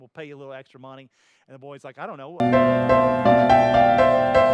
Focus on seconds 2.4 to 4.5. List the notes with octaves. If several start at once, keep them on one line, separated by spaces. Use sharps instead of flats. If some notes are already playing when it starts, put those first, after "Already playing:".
Already playing: B2 D5 F5
C5 E5
C5 E5
B2 D5 F5
E5 G5
D5 F5
C5 E5
C5 E5